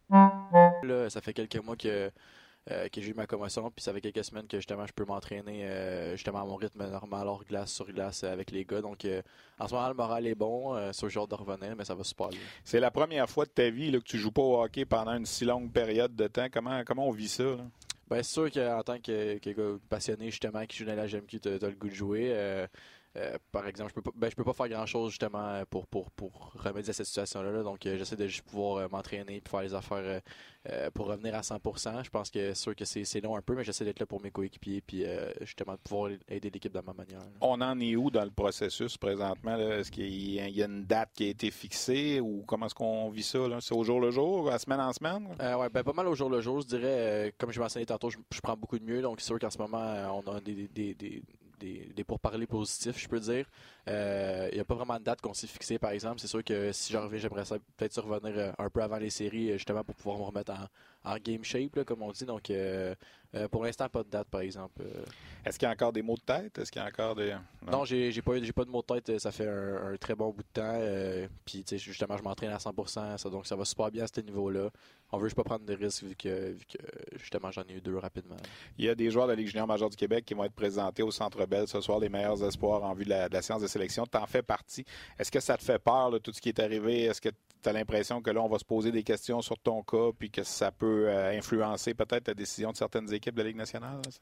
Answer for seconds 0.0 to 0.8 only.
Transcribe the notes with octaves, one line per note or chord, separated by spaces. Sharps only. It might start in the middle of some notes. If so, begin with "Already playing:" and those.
G3
F3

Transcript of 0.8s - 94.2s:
Là. Ça fait quelques mois que euh, que j'ai eu ma commotion. Puis ça fait quelques semaines que justement je peux m'entraîner euh, justement à mon rythme normal hors glace sur glace avec les gars. Donc euh, en ce moment le moral est bon, c'est jour de revenir, mais ça va super bien. C'est la première fois de ta vie là, que tu joues pas au hockey pendant une si longue période de temps. Comment comment on vit ça? Là? Ben, c'est sûr qu'en tant que, que, passionné justement qui joue dans la GMQ, tu as, le goût de jouer. euh, par exemple, je peux pas, ben, je peux pas faire grand chose justement pour, pour, pour remédier à cette situation-là. Donc, euh, j'essaie de juste pouvoir euh, m'entraîner et faire les affaires pour revenir à 100%. Je pense que c'est sûr que c'est long un peu, mais j'essaie d'être là pour mes coéquipiers puis justement de pouvoir aider l'équipe de ma manière. On en est où dans le processus présentement? Est-ce qu'il y, a une date qui a été fixée ou comment est-ce qu'on vit ça? C'est au jour le jour, à semaine en semaine? ouais, ben, pas mal au jour le jour. Je dirais, comme je mentionnais tantôt, je, prends beaucoup de mieux. Donc, c'est sûr qu'en ce moment, on a des, des, des des, des pourparlers positifs, je peux dire. Il euh, n'y a pas vraiment de date qu'on s'est fixée, par exemple. C'est sûr que si j'en reviens, j'aimerais peut-être revenir euh, un peu avant les séries, euh, justement pour pouvoir me remettre en, game shape, comme on dit. Donc, pour l'instant, pas de date, par exemple. Est-ce qu'il y a encore des mots de tête? Est-ce qu'il y a encore des... Non, j'ai, j'ai pas, pas de mots de tête. Ça fait un, très bon bout de temps. puis, justement, je m'entraîne à 100%. Ça, donc, ça va super bien à ce niveau-là. On veut juste pas prendre de risques vu que, vu que justement, j'en ai eu deux rapidement. Il y a des joueurs de la Ligue junior majeure du Québec qui vont être présentés au Centre Bell ce soir, les meilleurs espoirs en vue de la, de la séance de sélection. Tu en fais partie. Est-ce que ça te fait peur, tout ce qui est arrivé? Est-ce que tu as l'impression que là, on va se poser des questions sur ton cas, puis que ça peut euh, influencer peut-être la décision de certaines équipes de la Ligue nationale?